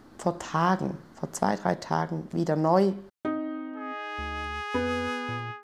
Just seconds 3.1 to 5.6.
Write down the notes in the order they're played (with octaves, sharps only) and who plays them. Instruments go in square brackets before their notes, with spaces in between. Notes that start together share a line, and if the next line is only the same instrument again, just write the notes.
[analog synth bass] C4 [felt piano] D#4
[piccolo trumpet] G#4
[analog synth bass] D2
[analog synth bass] F2 [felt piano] B3
[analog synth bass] A#2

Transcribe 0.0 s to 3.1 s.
vor Tagen, vor zwei, drei Tagen wieder neu